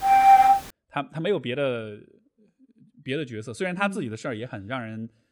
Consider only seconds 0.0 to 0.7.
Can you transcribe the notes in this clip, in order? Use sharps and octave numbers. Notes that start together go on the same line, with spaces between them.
G5